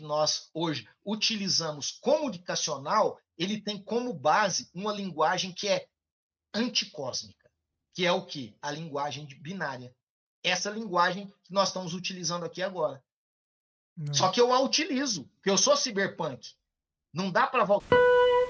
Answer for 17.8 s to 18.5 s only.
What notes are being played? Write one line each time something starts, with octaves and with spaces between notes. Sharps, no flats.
B4